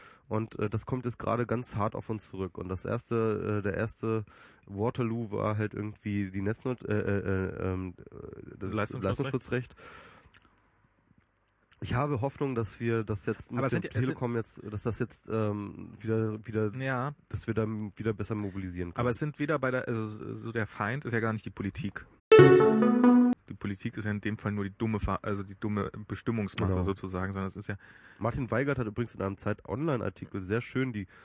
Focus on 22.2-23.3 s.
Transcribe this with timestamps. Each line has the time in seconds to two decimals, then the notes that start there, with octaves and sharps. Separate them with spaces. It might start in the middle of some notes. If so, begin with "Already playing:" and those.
22.32 A4
22.39 C#3 F#4
22.60 A3
22.82 B3
23.04 B3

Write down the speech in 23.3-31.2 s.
die Politik ist ja in dem Fall nur die dumme, also die dumme Bestimmungsmasse Genau. sozusagen, sondern es ist ja, Martin Weigert hat übrigens in einem Zeit-Online-Artikel sehr schön die